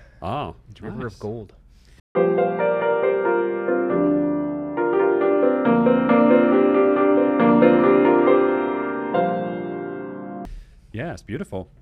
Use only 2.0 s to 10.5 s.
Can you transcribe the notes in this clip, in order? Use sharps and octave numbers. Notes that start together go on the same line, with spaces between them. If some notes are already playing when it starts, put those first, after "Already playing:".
C2 A#2 F3 G4 C5
C5 F5
A#4 D5
A#4 D5
G4 C5
F4 A#4
C4 F4
D2 D3 F3 D4 G4
F4 A#4
G4
F4 A#4
D4 G4
C4
D2 D3 F3 A#3
C4
A#3 D4
C4 F4
D4 G4
D4 G4
D4 G4
C4
D2 C3 F3 A#3 D4
C4 F4
D4 G4
F4 A#4
G4 C5
C2 A#2 F3 C5 F5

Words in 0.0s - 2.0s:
Oh, It's River of Gold.